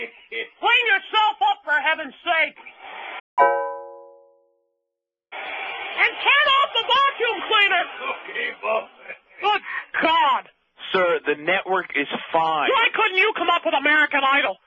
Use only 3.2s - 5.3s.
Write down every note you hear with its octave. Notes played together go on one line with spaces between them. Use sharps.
F4 A#4 C#5 F5 G#5 B5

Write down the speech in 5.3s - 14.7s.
And turn off the vacuum cleaner! Okay, boss. Good God! Sir, the network is fine. Why couldn't you come up with American Idol?